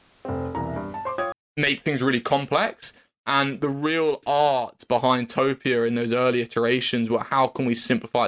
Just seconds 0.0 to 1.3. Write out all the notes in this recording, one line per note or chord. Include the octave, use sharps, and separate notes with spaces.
F1 C4
E1 C2 E3 E5 A#5
G2
A5
C5 C6 D6
F4 C#5 G5 D#6 G#6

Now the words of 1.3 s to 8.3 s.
make things really complex. And the real art behind Topia in those early iterations were how can we simplify